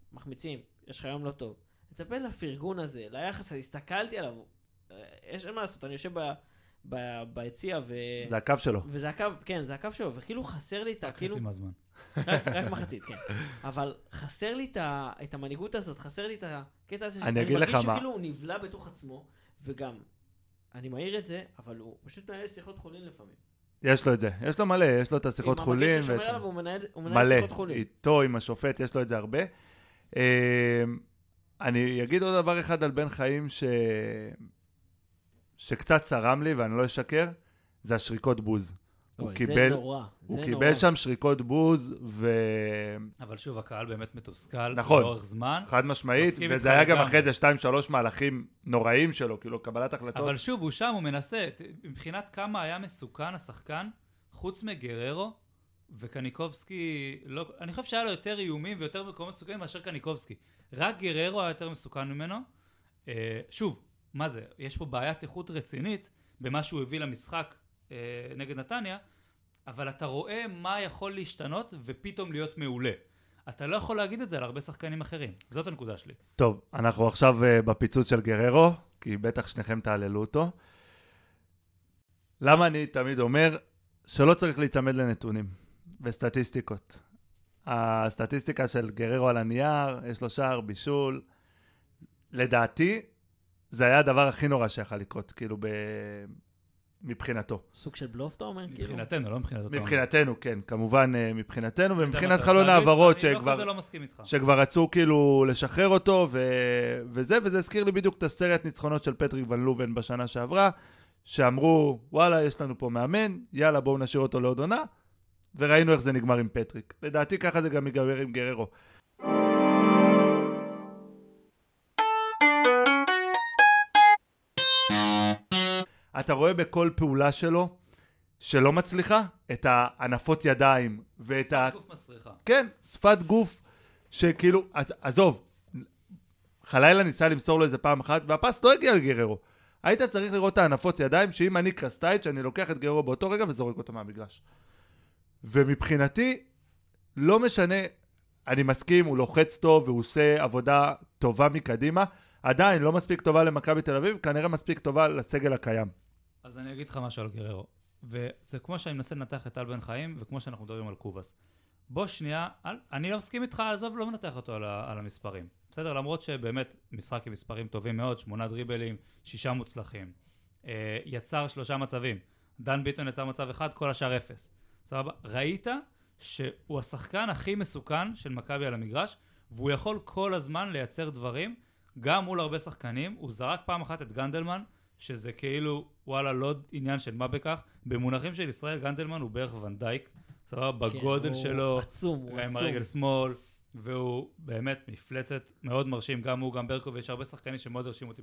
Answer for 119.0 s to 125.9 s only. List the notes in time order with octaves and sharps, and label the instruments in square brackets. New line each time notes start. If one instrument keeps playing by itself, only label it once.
[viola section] D#3 G3 A3 C4 A4 D5
[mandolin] A4
D4
B3
C#4
F#4
A#5
G#5
G#4
[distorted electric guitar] C5
G#2
F#3